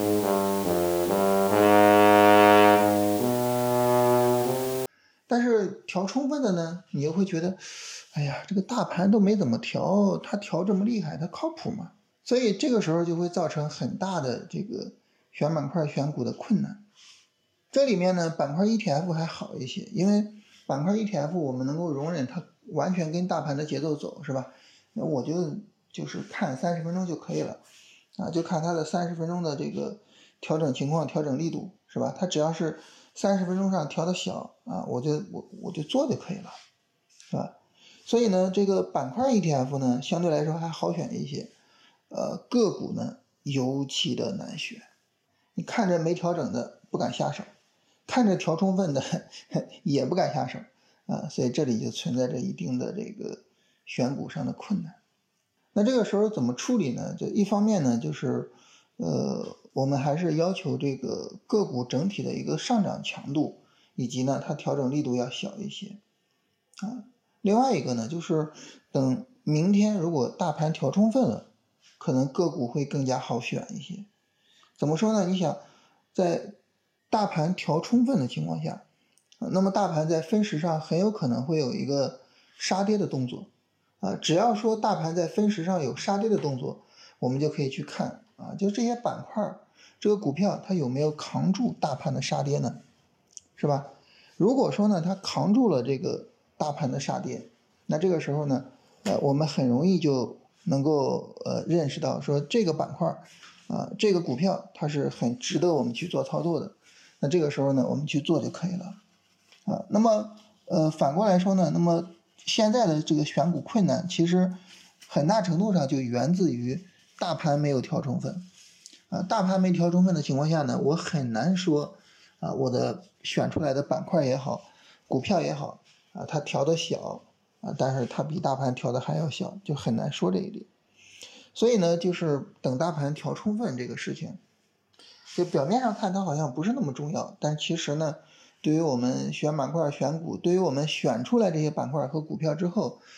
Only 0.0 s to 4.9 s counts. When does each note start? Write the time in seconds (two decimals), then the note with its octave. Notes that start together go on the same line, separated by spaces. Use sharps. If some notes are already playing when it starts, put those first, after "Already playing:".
Already playing: G#2
0.23 G2
0.65 F2
1.08 G2
1.50 G#2
2.77 G#2
3.19 B2
4.45 C3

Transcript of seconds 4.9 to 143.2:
但是调充分的呢，你又会觉得，哎呀，这个大盘都没怎么调，它调这么厉害，它靠谱吗？所以这个时候就会造成很大的这个。选板块选股的困难，这里面呢，板块 ETF 还好一些，因为 板块 ETF 我们能够容忍它完全跟大盘的节奏走，是吧？那我就就是看三十分钟就可以了，啊，就看它的三十分钟的这个调整情况、调整力度，是吧？它只要是三十分钟上调的小啊，我就我我就做就可以了，是吧？所以呢，这个板块 ETF 呢，相对来说还好选一些，呃，个股呢尤其的难选。你看着没调整的不敢下手，看着调充分的也不敢下手啊，所以这里就存在着一定的这个选股上的困难。那这个时候怎么处理呢？就一方面呢，就是呃，我们还是要求这个个股整体的一个上涨强度，以及呢它调整力度要小一些啊。另外一个呢，就是等明天如果大盘调充分了，可能个股会更加好选一些。怎么说呢？你想，在大盘调充分的情况下，那么大盘在分时上很有可能会有一个杀跌的动作，啊，只要说大盘在分时上有杀跌的动作，我们就可以去看啊，就这些板块，这个股票它有没有扛住大盘的杀跌呢？是吧？如果说呢，它扛住了这个大盘的杀跌，那这个时候呢，呃，我们很容易就能够呃认识到说这个板块。啊，这个股票它是很值得我们去做操作的，那这个时候呢，我们去做就可以了。啊，那么呃反过来说呢，那么现在的这个选股困难，其实很大程度上就源自于大盘没有调充分。啊，大盘没调充分的情况下呢，我很难说啊，我的选出来的板块也好，股票也好，啊，它调的小啊，但是它比大盘调的还要小，就很难说这一点。所以呢，就是等大盘调充分这个事情，就表面上看它好像不是那么重要，但其实呢，对于我们选板块、选股，对于我们选出来这些板块和股票之后，